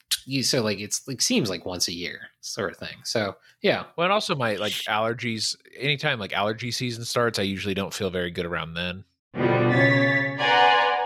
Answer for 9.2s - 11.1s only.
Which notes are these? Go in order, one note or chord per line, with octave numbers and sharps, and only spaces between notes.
B2 D3 F3 G3 B3
C#3 C#5 A6 B6
B4 D5 F#5 G#5 A#5 C6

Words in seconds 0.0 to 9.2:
You so like it's like seems like once a year sort of thing. So yeah, well, and also my like allergies. Anytime like allergy season starts, I usually don't feel very good around then.